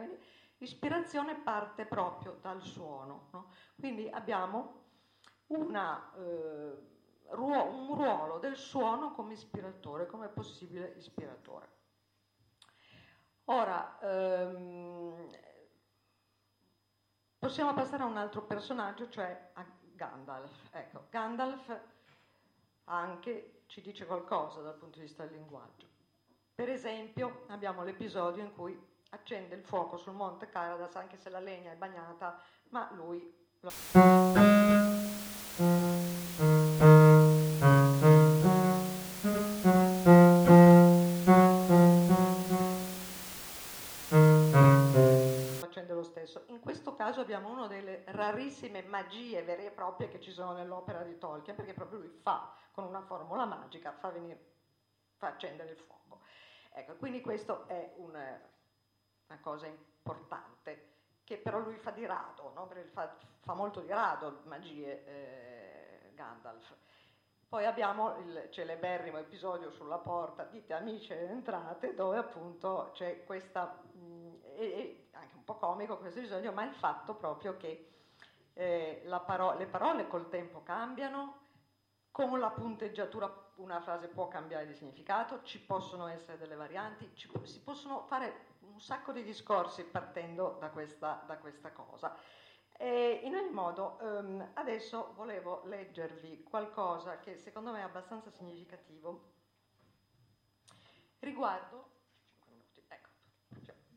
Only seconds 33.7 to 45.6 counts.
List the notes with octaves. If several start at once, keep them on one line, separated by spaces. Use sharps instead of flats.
F#3
G#3
F3
D#3
D#3
C#3
D#3
F#3
G#3
F#3
F3
F3
F#3
F3
F#3
F#3
D#3
C#3
C3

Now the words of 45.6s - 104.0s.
accende lo stesso. In questo caso abbiamo una delle rarissime magie vere e proprie che ci sono nell'opera di Tolkien, perché proprio lui fa, con una formula magica, fa venire fa accendere il fuoco. Ecco, quindi questo è una, una cosa importante che però lui fa di rado, no? fa, fa, molto di rado magie eh, Gandalf. Poi abbiamo il celeberrimo episodio sulla porta, dite amici entrate, dove appunto c'è questa, mh, è, anche un po' comico questo episodio, ma il fatto proprio che eh, paro- le parole col tempo cambiano, con la punteggiatura una frase può cambiare di significato, ci possono essere delle varianti, ci, si possono fare un sacco di discorsi partendo da questa, da questa cosa. E in ogni modo, um, adesso volevo leggervi qualcosa che secondo me è abbastanza significativo riguardo,